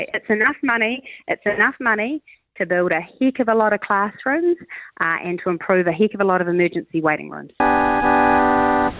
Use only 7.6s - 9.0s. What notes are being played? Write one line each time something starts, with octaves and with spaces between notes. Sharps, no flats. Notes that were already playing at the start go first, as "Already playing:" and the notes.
Already playing: B3 D4 G4 G#5
B3 D4 G4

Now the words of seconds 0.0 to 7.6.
way it's enough money, it's enough money to build a heck of a lot of classrooms uh, and to improve a heck of a lot of emergency waiting rooms.